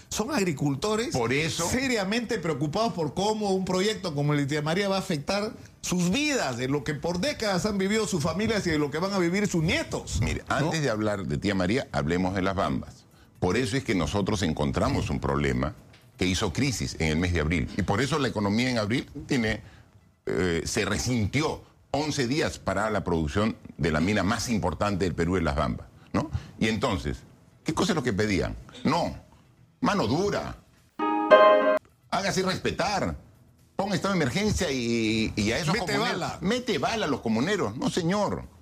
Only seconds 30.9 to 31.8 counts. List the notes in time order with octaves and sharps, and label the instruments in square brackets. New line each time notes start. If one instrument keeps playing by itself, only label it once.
[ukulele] D#4 G#4
C#4 G#4 C5 D#5
C#4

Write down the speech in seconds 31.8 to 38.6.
hágase respetar. Ponga estado de emergencia y, y a esos Mete comuneros- bala. Mete bala a los comuneros. No, señor.